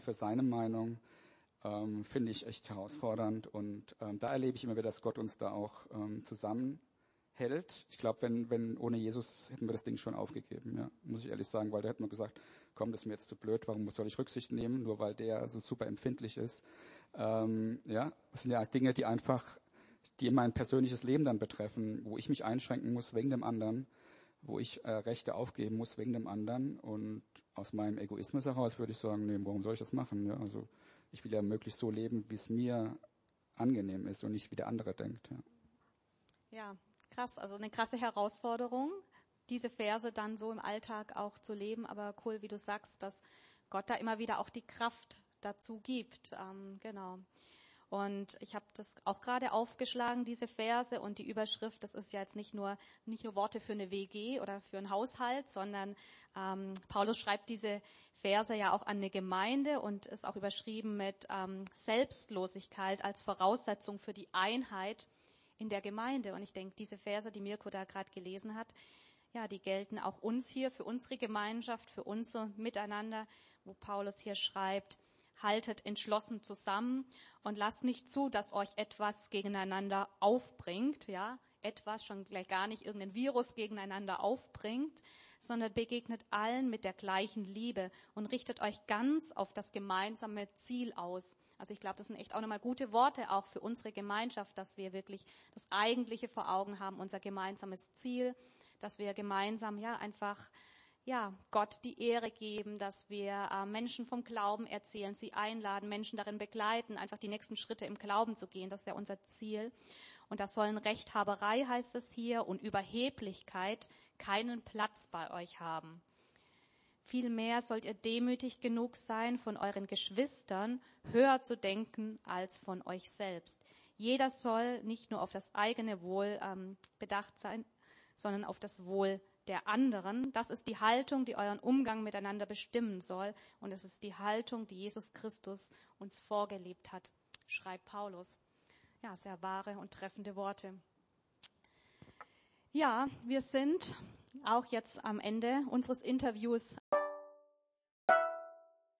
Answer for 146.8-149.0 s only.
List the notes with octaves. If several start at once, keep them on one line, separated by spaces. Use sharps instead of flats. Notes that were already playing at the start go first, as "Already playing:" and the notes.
D5
E5 F#5